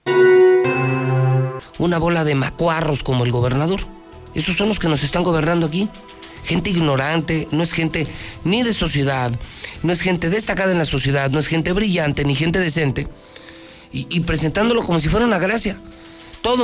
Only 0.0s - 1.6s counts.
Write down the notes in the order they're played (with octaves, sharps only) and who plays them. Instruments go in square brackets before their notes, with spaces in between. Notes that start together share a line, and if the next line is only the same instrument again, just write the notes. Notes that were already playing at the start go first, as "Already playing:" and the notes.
[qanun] F#4 B4 A#5
[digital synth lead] C3 [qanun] C5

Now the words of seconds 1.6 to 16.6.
una bola de macuarros como el gobernador. Esos son los que nos están gobernando aquí gente ignorante, no es gente ni de sociedad, no es gente destacada en la sociedad, no es gente brillante ni gente decente, y, presentándolo como si fuera una gracia. Todo